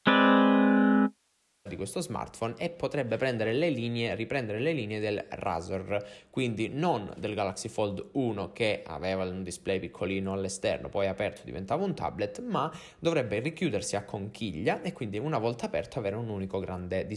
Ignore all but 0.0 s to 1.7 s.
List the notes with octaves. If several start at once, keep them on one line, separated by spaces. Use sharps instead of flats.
G#3 C4 B4 D5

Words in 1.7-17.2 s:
di questo smartphone e potrebbe prendere le linee, riprendere le linee del Razor, quindi non del Galaxy Fold 1 che aveva un display piccolino all'esterno, poi aperto diventava un tablet, ma dovrebbe richiudersi a conchiglia e quindi una volta aperto avere un unico grande display